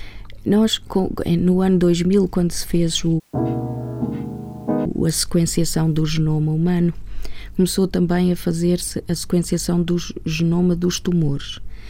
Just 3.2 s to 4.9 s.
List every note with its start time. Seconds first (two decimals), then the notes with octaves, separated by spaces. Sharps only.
3.33 C#2 B2 A#3 E4
4.00 D#2 C#3 G#3
4.67 D#3 G#3 B3 D#4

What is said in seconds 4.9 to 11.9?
a sequenciação do genoma humano, começou também a fazer-se a sequenciação do genoma dos tumores